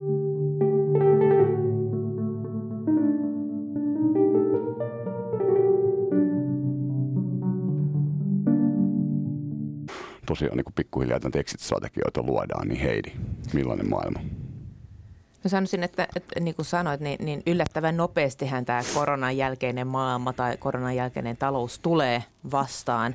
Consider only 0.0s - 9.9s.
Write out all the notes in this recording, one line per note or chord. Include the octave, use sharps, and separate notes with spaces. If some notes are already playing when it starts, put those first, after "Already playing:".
Already playing: D3 G4
A3
D3
A3 G4
D3
A4
G4
A3
A4
G4
A2 F#4
A2
A3
A3
A3
A3
D#4
A3 D4
A3
A3
A#2 D4
D#4
A#2
G4
A3
A4
A#2 A#4
A#2 D5
F#3 A#4
A#2 A4
G4
F#4
A#2 G4
A#2
F#3 D4
C3
C3
C3
F#3
F#3
D3
D3
G3
A#3 D4
G3
D3
A#2
A3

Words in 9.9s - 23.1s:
tosiaan niin kuin pikkuhiljaa näitä exit-strategioita luodaan, niin Heidi, millainen maailma? Mä sanoisin, että, että niin kuin sanoit, niin, niin yllättävän nopeastihan tämä koronan jälkeinen maailma tai koronan jälkeinen talous tulee vastaan.